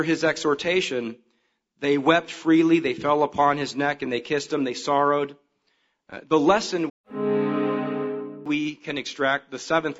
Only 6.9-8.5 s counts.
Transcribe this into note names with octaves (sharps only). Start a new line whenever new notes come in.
D3 G#3 C4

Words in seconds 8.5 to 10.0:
we can extract, the seventh